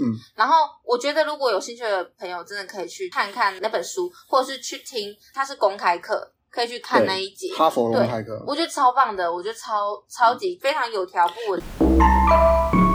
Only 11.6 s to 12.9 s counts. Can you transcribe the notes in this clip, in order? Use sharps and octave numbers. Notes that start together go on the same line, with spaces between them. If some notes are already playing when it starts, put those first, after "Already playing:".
C2
A5 A#5 C6
E5 B5 D6
D1 C#6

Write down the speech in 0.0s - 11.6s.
嗯、然后我觉得如果有兴趣的朋友，真的可以去看看那本书，或者是去听，它是公开课。可以去看那一集，哈佛公开课，我觉得超棒的，我觉得超超级非常有条不紊。